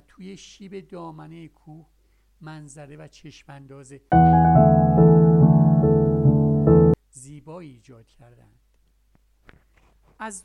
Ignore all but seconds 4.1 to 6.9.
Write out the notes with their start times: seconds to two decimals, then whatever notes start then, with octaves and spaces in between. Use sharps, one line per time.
4.12 E2 F#5
4.33 G#5
4.44 F#5
4.55 D3 A3 E5
4.97 E2 A4
5.40 D3 A3
5.82 E2 A4
6.25 D3 A3
6.67 E2 A4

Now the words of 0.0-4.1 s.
توی شیب دامنه کوه منظره و چشمانداز